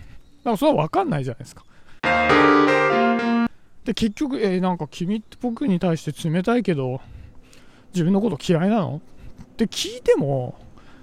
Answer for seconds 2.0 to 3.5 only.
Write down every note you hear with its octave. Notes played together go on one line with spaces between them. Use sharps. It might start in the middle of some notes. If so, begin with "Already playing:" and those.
D#2 D#4 C5 F5
D3 G4 G#4 A#4 D#6
G4 A#4 C5
A#3 F4 F5
A#3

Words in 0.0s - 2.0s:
らそれはわかんないじゃないですか。